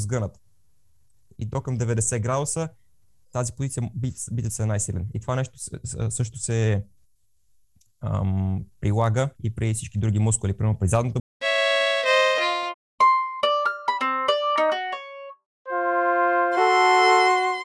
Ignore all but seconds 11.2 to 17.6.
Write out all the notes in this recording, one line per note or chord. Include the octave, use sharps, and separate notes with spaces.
C#5 E5
C5 D#5
F4
C6
D5
F6
B5
C4
D5
D#4
F#4
C#5
F4 C5
F#4 A4 C6